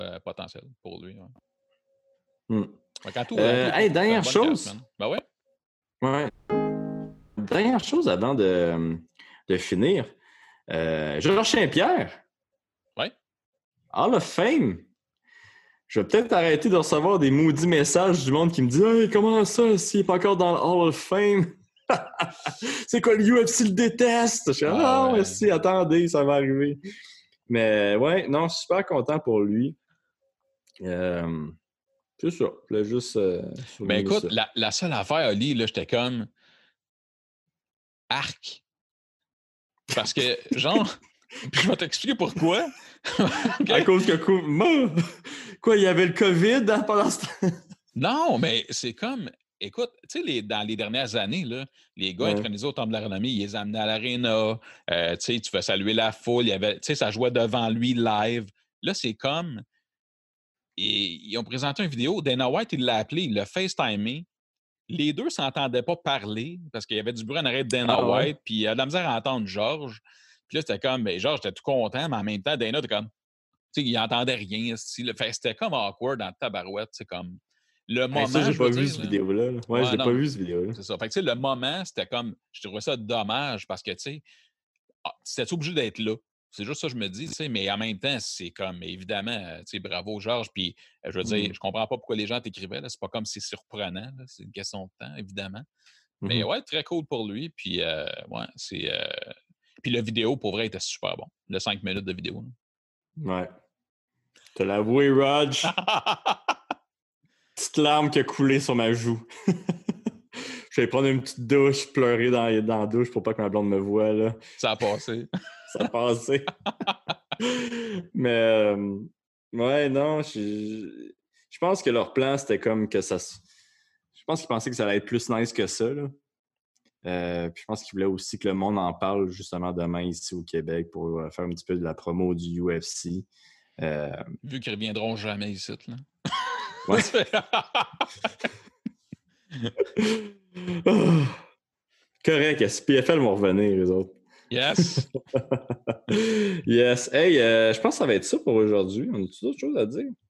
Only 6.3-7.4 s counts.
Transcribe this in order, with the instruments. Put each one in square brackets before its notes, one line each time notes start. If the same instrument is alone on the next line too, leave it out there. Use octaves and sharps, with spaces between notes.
[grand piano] D#3 G#3 C4 G#4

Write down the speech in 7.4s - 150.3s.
Dernière chose avant de, de finir. Euh, Georges Saint-Pierre. Ouais. Hall of Fame. Je vais peut-être arrêter de recevoir des maudits messages du monde qui me dit hey, comment ça, s'il n'est pas encore dans le Hall of Fame? c'est quoi, le UFC le déteste? Je suis ah, ah si, attendez, ça va arriver. Mais ouais, non, je suis super content pour lui. Euh, c'est ça. Je juste. Euh, ben écoute, la, seule affaire, Oli, là, j'étais comme. Arc. Parce que, genre. je vais t'expliquer pourquoi. À cause que. Quoi, il y avait le COVID hein, pendant ce temps? non, mais c'est comme. Écoute, tu sais, dans les dernières années, là, les gars intronisés au Temple de la Renommée, ils les amenaient à l'aréna. Euh, tu sais, tu fais saluer la foule. Il y avait, tu sais, ça jouait devant lui live. Là, c'est comme et ils ont présenté une vidéo. Dana White, il l'a appelé, il l'a FaceTimé. Les deux ne s'entendaient pas parler parce qu'il y avait du bruit en arrêt de Dana ah White, puis il a de la misère à entendre Georges. Puis là, c'était comme, mais ben, Georges était tout content, mais en même temps, Dana était comme, tu sais, il n'entendait rien. C'était comme awkward dans le tabarouette. C'est comme, le moment. ça, j'ai pas vu cette vidéo-là. Ouais, j'ai pas vu cette vidéo-là. C'est ça. Fait que, le moment, c'était comme, je trouvais ça dommage parce que, tu sais, ah, c'était obligé d'être là? C'est juste ça que je me dis, mais en même temps, c'est comme, évidemment, tu sais, bravo Georges, puis je veux dire, mmh. je comprends pas pourquoi les gens t'écrivaient, c'est pas comme si c'est surprenant, c'est une question de temps, évidemment. Mais mmh ouais, très cool pour lui, puis ouais, c'est... Puis la vidéo, pour vrai, était super bon, le 5 minutes de vidéo. Ouais. Te l'avoué, Raj. Petite larme qui a coulé sur ma joue. je vais prendre une petite douche, pleurer dans, dans la douche pour pas que ma blonde me voie, là. Ça a passé ça passait. Mais euh, ouais, non, je, je, pense que leur plan, c'était comme que ça. Je pense qu'ils pensaient que ça allait être plus nice que ça. Là. Euh, puis je pense qu'ils voulaient aussi que le monde en parle justement demain ici au Québec pour euh, faire un petit peu de la promo du UFC. Vu qu'ils reviendront jamais ici, là. Ouais. oh. Correct, SPFL vont revenir, les autres. Yes. yes. Hey, euh, je pense que ça va être ça pour aujourd'hui. On a-tu d'autres choses à dire?